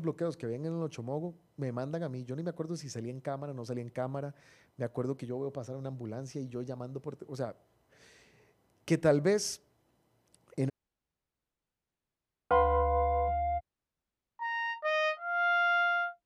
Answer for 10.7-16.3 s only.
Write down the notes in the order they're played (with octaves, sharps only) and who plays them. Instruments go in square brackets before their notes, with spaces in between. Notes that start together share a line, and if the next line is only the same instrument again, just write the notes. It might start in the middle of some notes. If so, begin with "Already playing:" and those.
[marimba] D2 [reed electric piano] B4 B5 C6 [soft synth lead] F5
[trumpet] A#5
D#5
F5